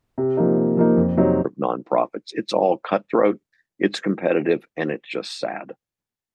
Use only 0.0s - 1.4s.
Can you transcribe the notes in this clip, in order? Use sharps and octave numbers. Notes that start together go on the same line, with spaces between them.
C3
F3 A#3 D#4
C3
F3 A#3 D#4
F2
C3 F#3 C4 D#4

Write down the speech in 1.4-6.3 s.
of nonprofits. It's all cutthroat. It's competitive, and it's just sad.